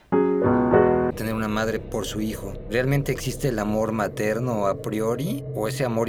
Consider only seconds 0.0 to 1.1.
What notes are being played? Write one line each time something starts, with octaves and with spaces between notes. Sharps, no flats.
F#3 C#4 G#4
C#2 B2 B3
E2 B2 G#3 B3 F#4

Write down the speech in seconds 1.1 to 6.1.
tener una madre por su hijo. ¿Realmente existe el amor materno a priori o ese amor